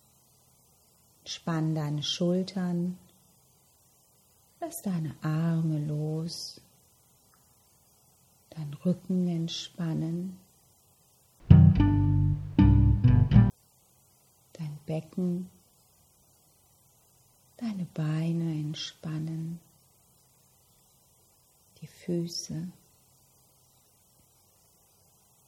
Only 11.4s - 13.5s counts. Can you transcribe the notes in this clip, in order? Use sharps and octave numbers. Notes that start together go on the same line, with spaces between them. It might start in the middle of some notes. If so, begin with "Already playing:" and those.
F#2 C3 D#3 F#3
G1 D4
C2 G#2 G3 D4
G1 B2
A1 A#2 E3 G3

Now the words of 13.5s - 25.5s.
dein Becken, deine Beine entspannen, die Füße.